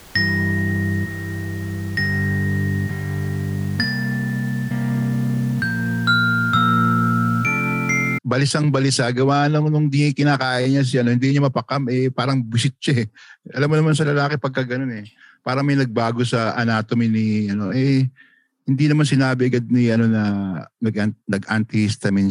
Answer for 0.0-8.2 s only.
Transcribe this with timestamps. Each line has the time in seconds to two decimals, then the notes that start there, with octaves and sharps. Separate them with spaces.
0.15 G2 E3 G3 A#6
1.06 G2 E3 G3
1.97 G2 D3 G3 A#6
2.89 G2 D3 G3
3.79 C3 G3 A#3 A6
4.71 C3 G3 A#3
5.62 A#2 F3 A#3 G6
6.07 F6
6.53 A#2 F3 A#3 E6
7.44 C3 F3 A3 D4 D7
7.89 C7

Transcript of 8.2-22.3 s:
balisang balisa. Gawa nung, nung di kinakain niya si ano, hindi niya mapakam, eh, parang busit siya eh. Alam mo naman sa lalaki pagka ganun eh. Parang may nagbago sa anatomy ni, ano, eh, hindi naman sinabi agad ni, ano, na nag, nag-antihistamine